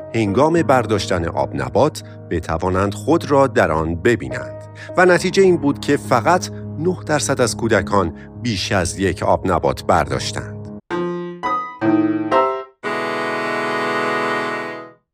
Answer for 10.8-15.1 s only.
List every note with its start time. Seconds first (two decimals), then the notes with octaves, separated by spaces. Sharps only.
10.91 F3
11.43 B5 D#6
11.81 A2 D#3
12.31 G4 C5 E5 A#5 E6
12.84 B2 D3 E3 G#3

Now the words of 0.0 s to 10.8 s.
هنگام برداشتن آب نبات بتوانند خود را در آن ببینند و نتیجه این بود که فقط 9 درصد از کودکان بیش از یک آب نبات برداشتند.